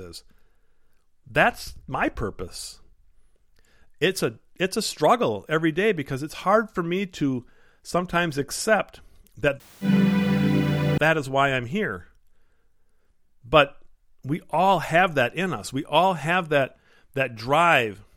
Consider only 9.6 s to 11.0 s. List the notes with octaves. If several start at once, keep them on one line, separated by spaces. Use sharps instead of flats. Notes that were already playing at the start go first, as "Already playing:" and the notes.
F2 D3 G3 B4